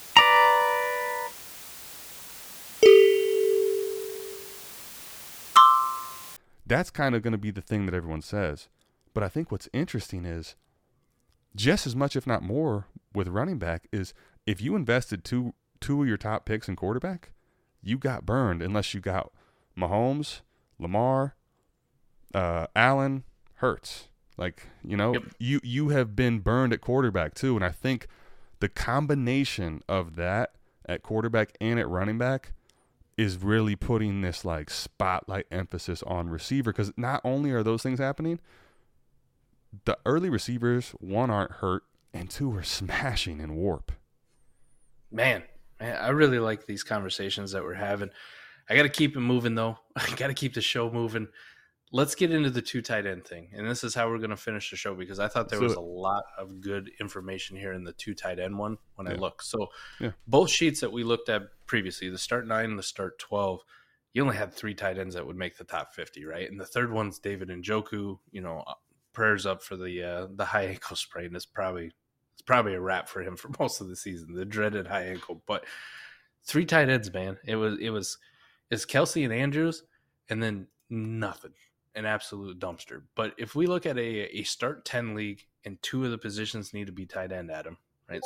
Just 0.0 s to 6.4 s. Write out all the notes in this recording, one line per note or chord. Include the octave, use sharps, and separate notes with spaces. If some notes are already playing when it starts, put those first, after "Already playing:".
B4 D5 A#5
G4 A4
C6 D6 E6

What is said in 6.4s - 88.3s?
that's kind of going to be the thing that everyone says. But I think what's interesting is just as much, if not more, with running back is if you invested two two of your top picks in quarterback, you got burned unless you got Mahomes, Lamar, uh, Allen, Hurts. Like you know, Yep. you you have been burned at quarterback too, and I think the combination of that at quarterback and at running back is really putting this like spotlight emphasis on receiver because not only are those things happening, the early receivers one aren't hurt and two are smashing in warp. Man, man, I really like these conversations that we're having. I got to keep it moving though. I got to keep the show moving. Let's get into the two tight end thing, and this is how we're going to finish the show because I thought there was a lot of good information here in the two tight end one when I look. So Yeah. both sheets that we looked at previously, the start nine and the start twelve, you only had three tight ends that would make the top fifty, right? And the third one's David Njoku. You know, uh, prayers up for the uh, the high ankle sprain. It's probably it's probably a wrap for him for most of the season. The dreaded high ankle, but three tight ends, man. It was it was it's Kelce and Andrews, and then nothing, an absolute dumpster. But if we look at a a start ten league, and two of the positions need to be tight end, Adam, right?